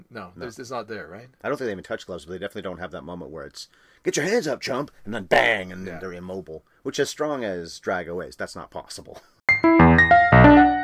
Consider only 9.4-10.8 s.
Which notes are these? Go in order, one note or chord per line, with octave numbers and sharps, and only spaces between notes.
C7
E4
E2
A#6
F5
B1
D4
F#5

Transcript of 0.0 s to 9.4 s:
No, There's, it's not there, right? I don't think they even touch gloves, but they definitely don't have that moment where it's "Get your hands up, chump," and then bang, and Yeah. they're immobile. Which, as strong as Drago is, that's not possible.